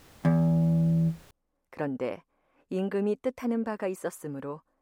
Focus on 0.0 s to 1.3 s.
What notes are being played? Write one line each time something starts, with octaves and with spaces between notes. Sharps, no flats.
E2